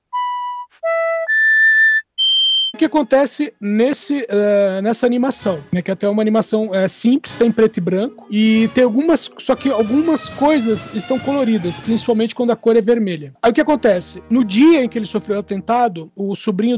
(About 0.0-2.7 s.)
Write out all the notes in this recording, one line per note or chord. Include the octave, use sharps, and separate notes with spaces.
B5
E5
A6
G7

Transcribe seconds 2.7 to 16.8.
que acontece nesse, eh, nessa animação? Né? Que até é uma animação eh, simples, tem preto e branco, e tem algumas, só que algumas coisas estão coloridas, principalmente quando a cor é vermelha. Aí o que acontece? No dia em que ele sofreu o atentado, o sobrinho